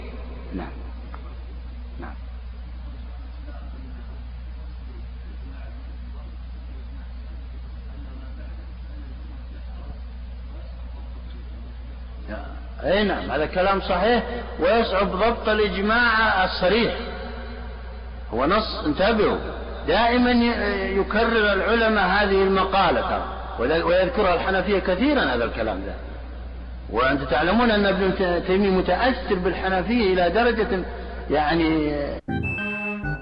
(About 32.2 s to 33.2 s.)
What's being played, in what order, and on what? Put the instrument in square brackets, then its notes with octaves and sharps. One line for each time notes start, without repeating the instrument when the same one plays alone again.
[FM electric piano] E2 A2 C3 [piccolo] G5
[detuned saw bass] C#2 [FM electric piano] G2 C3 [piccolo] E7
[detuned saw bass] G#3 [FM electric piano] G6
[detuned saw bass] G#1 [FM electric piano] D3 G4 [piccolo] F#6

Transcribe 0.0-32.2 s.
نعم. نعم. اي نعم هذا كلام صحيح. ويصعب ضبط الإجماع الصريح. هو نص انتبهوا. دائما يكرر العلماء هذه المقالة ترى. ويذكرها الحنفية كثيرا هذا الكلام ذا وأنت تعلمون أن ابن تيمية متأثر بالحنفية إلى درجة يعني